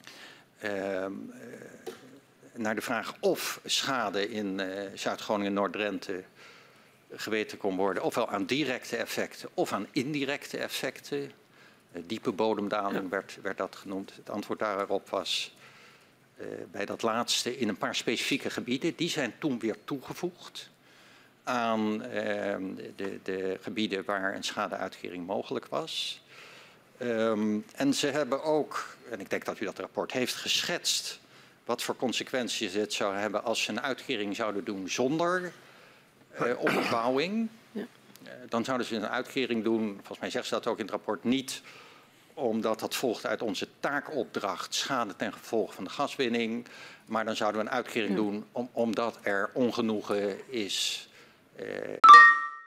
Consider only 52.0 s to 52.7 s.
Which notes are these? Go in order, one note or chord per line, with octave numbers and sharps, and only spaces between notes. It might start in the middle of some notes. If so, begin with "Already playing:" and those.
D6 E6 A#6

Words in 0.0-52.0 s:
Uh, naar de vraag of schade in uh, Zuid-Groningen en Noord-Drenthe geweten kon worden. Ofwel aan directe effecten of aan indirecte effecten. Uh, diepe bodemdaling ja. werd, werd, dat genoemd. Het antwoord daarop was uh, bij dat laatste in een paar specifieke gebieden. Die zijn toen weer toegevoegd aan uh, de, de, gebieden waar een schadeuitkering mogelijk was. Um, en ze hebben ook, en ik denk dat u dat rapport heeft geschetst, wat voor consequenties het zou hebben als ze een uitkering zouden doen zonder uh, onderbouwing. Uh, dan zouden ze een uitkering doen, volgens mij zeggen ze dat ook in het rapport, niet omdat dat volgt uit onze taakopdracht schade ten gevolge van de gaswinning. Maar dan zouden we een uitkering doen om, omdat er ongenoegen is uh,